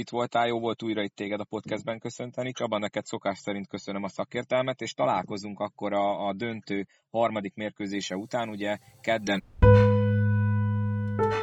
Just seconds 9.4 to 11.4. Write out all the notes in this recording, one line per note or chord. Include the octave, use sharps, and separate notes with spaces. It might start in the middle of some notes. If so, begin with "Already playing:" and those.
G#2 B4
A4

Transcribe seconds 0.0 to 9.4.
itt voltál, jó volt újra itt téged a podcastben köszönteni. Csaba, neked szokás szerint köszönöm a szakértelmet, és találkozunk akkor a, a döntő harmadik mérkőzése után. Ugye kedden